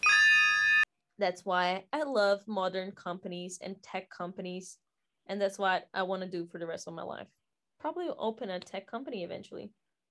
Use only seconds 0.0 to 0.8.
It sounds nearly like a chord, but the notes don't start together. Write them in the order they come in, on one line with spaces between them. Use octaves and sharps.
D#7 D#6 G#6 A6